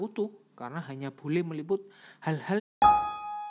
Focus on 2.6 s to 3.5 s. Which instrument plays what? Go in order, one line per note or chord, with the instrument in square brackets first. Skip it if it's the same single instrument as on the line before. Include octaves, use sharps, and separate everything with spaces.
[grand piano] G#5 D#6